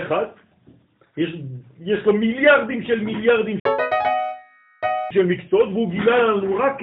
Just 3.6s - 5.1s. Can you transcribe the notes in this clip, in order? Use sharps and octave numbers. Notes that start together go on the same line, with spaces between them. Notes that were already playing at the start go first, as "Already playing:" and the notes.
A4 C#5
B4 D#5
D#5 F#5
G#5
D#5 F#5
D#5 F#5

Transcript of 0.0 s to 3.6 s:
אחד, יש, יש לו מיליארדים של מיליארדים